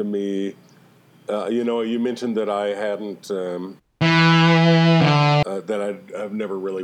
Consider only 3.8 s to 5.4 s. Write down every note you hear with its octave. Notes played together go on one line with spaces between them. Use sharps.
E3
D3